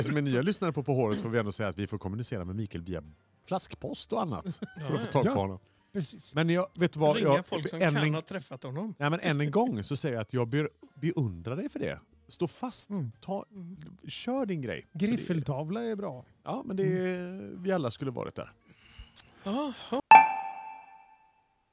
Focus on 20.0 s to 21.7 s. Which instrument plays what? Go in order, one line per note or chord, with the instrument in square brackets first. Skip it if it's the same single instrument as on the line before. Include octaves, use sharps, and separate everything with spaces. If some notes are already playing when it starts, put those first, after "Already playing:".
[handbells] G5 A5